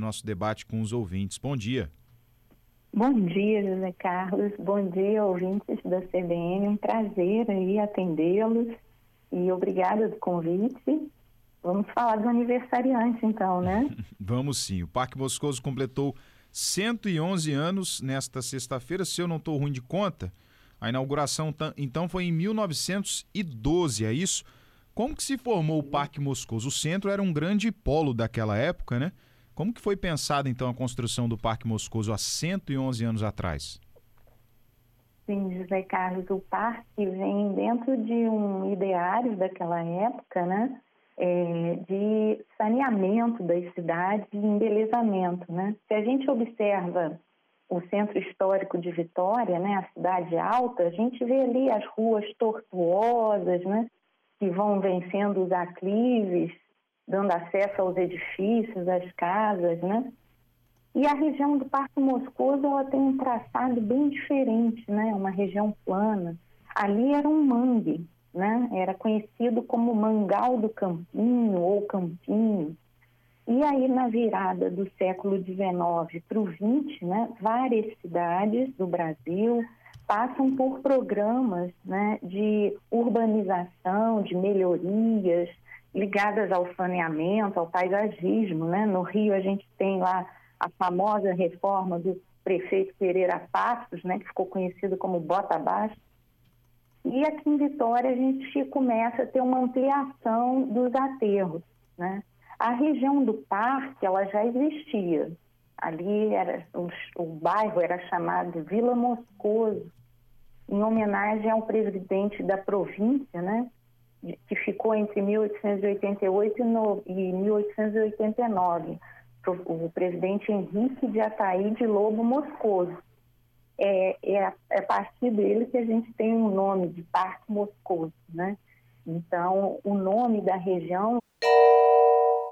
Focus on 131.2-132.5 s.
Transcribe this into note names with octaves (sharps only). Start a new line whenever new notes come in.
A#4 D5 E5 F#5 A#5 B5